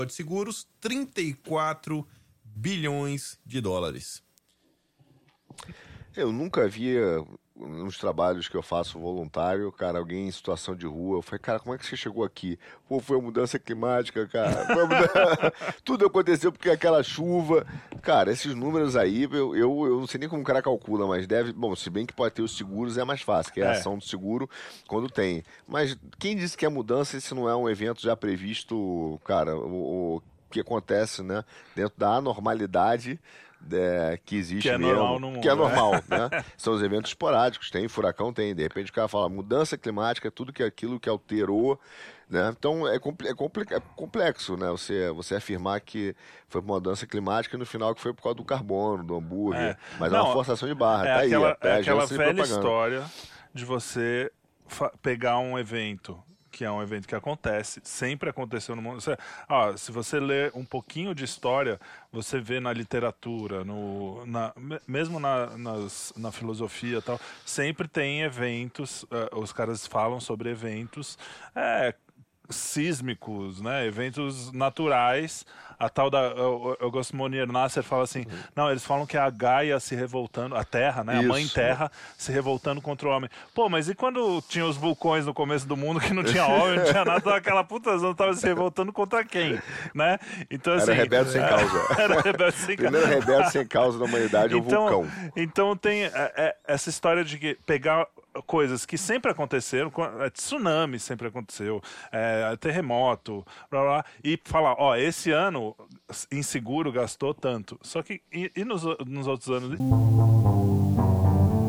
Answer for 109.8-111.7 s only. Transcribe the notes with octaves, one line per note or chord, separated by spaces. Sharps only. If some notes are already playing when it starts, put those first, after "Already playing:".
Already playing: C3 C4
A2
A2
G2
D3
F#2 A#2 A#3
G2 D3 G3
A2 A3